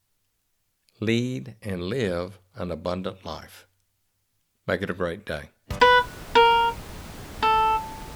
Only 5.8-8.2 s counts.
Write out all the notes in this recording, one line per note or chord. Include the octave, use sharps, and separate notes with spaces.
B4
A#4
A4